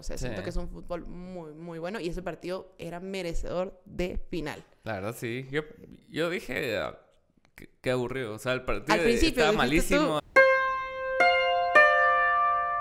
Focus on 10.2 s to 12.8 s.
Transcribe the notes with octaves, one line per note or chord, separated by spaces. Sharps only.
C5
F5
D5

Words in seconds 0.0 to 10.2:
O sea, siento que es un fútbol muy, muy bueno y ese partido era merecedor de final. La verdad, sí. Yo, yo dije, ah, qué, aburrido. O sea, el partido Al principio, estaba malísimo.